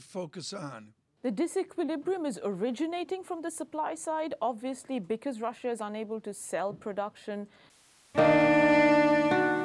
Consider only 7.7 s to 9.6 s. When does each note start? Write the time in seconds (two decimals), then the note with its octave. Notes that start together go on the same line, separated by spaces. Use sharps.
8.18 D#3 A#3 D4
9.31 F#4